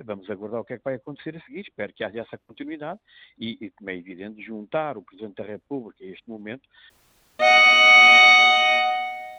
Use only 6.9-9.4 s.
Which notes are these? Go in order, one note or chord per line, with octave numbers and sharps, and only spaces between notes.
D#5 F#5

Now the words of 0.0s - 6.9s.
Vamos aguardar o que é que vai acontecer a seguir. Espero que haja essa continuidade e, e como é evidente, juntar o Presidente da República a este momento